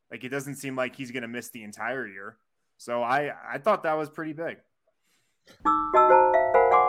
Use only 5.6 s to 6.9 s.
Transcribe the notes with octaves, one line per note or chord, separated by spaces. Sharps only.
D#4 D6 E6
F#4 D#5 A5 E6
F#4 C5 A5 A#5
E5 F5
A#4 C5 F5 F#5 G#5 B5
D5 F#5 G#5 C6 D6